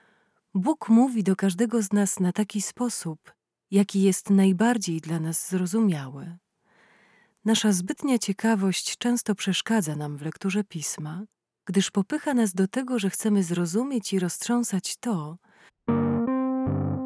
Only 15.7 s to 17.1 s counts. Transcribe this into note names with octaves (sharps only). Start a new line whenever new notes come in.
G2 D3 A#3
C4
G2 D3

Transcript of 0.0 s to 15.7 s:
Bóg mówi do każdego z nas na taki sposób, jaki jest najbardziej dla nas zrozumiały. Nasza zbytnia ciekawość często przeszkadza nam w lekturze pisma, gdyż popycha nas do tego, że chcemy zrozumieć i roztrząsać to,